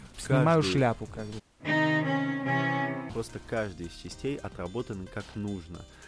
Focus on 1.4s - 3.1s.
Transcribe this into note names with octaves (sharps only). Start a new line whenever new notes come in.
C3 D#3 D#4
C#4
C3 E3 C#4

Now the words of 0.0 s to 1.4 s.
снимаю каждый, шляпу как бы.